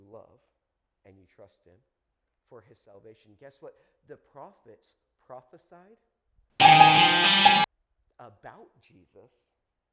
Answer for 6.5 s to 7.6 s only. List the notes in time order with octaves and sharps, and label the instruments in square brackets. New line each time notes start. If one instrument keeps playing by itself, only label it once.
[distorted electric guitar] D3 [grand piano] G5
[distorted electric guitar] D#3 [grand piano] G#5
[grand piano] G#5
[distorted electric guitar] F3
G3
[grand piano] G#5